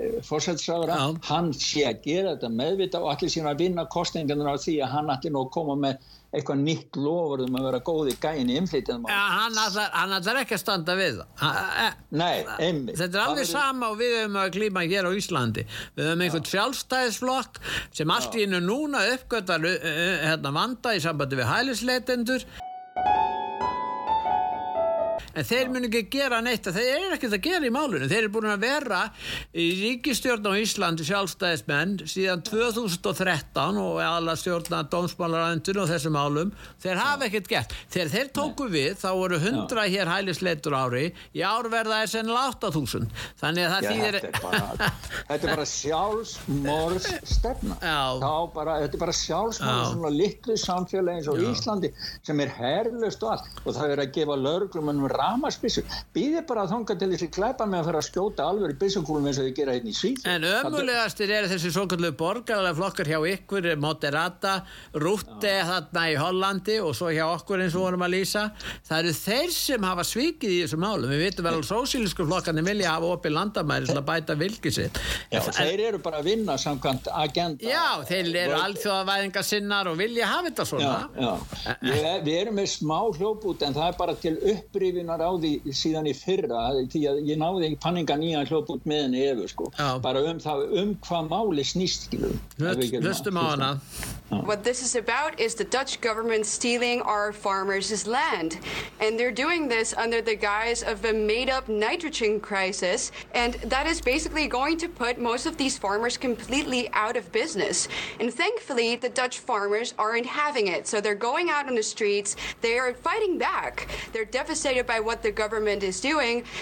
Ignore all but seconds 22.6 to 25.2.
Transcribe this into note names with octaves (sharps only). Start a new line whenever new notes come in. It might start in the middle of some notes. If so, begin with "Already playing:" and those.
Already playing: F#5
F#5
G#5
A5
B5
A5
F#5
G#5
F#5
E5
D#5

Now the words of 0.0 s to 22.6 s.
fórsættisráðara, hann sé að gera þetta meðvita og allir síðan að vinna kostningarnar á því að hann ætti nú að koma með eitthvað nýtt lofurðum að vera góði gæin í inflytjum ja, hann ætlar ekki að standa við e, Nei, einmitt. Þetta er alveg sama og við höfum að klíma hér á Íslandi. Við höfum einhvern sjálfstæðisflokk sem allt í hennu núna uppgötar hérna, vanda í sambandi við hælisleitendur